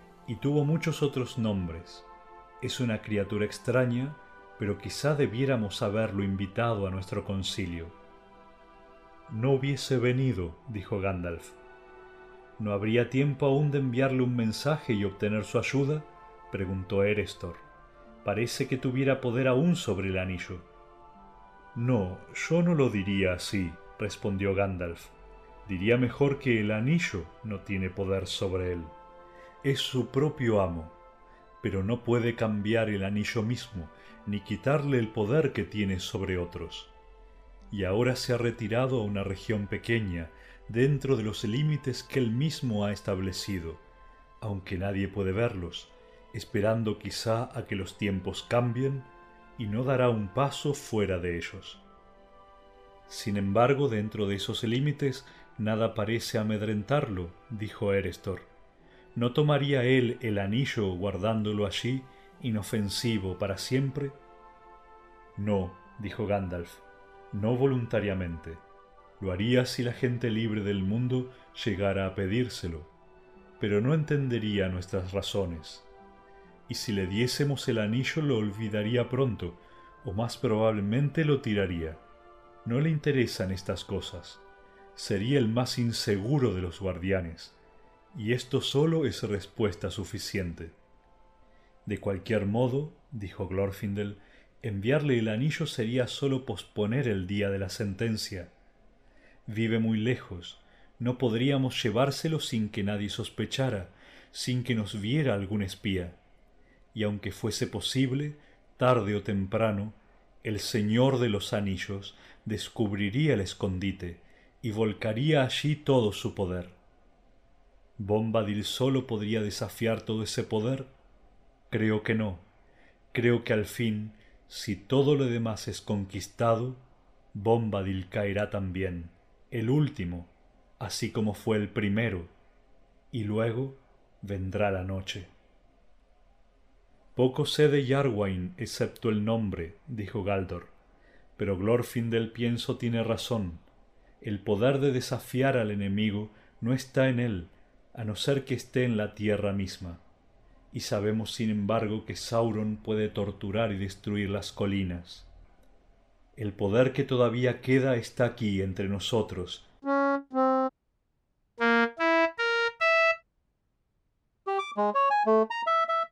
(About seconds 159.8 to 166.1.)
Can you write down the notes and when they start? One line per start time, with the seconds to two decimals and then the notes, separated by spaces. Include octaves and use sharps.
159.85 C#4
160.33 C4
161.60 A#3
161.99 E4
162.38 A#4
162.81 E5
164.47 G4
164.59 D6
164.77 G#3
164.94 C#5
165.10 G#5
165.26 A3
165.51 A#5
165.67 E5
165.89 E5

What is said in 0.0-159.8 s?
y tuvo muchos otros nombres. Es una criatura extraña, pero quizá debiéramos haberlo invitado a nuestro concilio. No hubiese venido, dijo Gandalf ¿No habría tiempo aún de enviarle un mensaje y obtener su ayuda? preguntó Erestor. Parece que tuviera poder aún sobre el anillo. No, yo no lo diría así, respondió Gandalf. Diría mejor que el anillo no tiene poder sobre él. es su propio amo, pero no puede cambiar el anillo mismo, ni quitarle el poder que tiene sobre otros. Y ahora se ha retirado a una región pequeña, dentro de los límites que él mismo ha establecido, aunque nadie puede verlos, esperando quizá a que los tiempos cambien, y no dará un paso fuera de ellos. Sin embargo, dentro de esos límites, nada parece amedrentarlo, dijo Erestor. ¿No tomaría él el anillo guardándolo allí, inofensivo para siempre? No, dijo Gandalf, no voluntariamente. Lo haría si la gente libre del mundo llegara a pedírselo, pero no entendería nuestras razones. Y si le diésemos el anillo lo olvidaría pronto, o más probablemente lo tiraría. No le interesan estas cosas. Sería el más inseguro de los guardianes, y esto solo es respuesta suficiente. De cualquier modo, dijo Glorfindel, enviarle el anillo sería solo posponer el día de la sentencia. Vive muy lejos, no podríamos llevárselo sin que nadie sospechara, sin que nos viera algún espía. Y aunque fuese posible, tarde o temprano, el Señor de los Anillos descubriría el escondite y volcaría allí todo su poder. ¿Bombadil solo podría desafiar todo ese poder? Creo que no. Creo que al fin, si todo lo demás es conquistado, Bombadil caerá también, el último, así como fue el primero, y luego vendrá la noche. Poco sé de Yarwain excepto el nombre, dijo Galdor, pero Glorfindel pienso tiene razón. El poder de desafiar al enemigo no está en él, a no ser que esté en la tierra misma. Y sabemos sin embargo que Sauron puede torturar y destruir las colinas. El poder que todavía queda está aquí entre nosotros,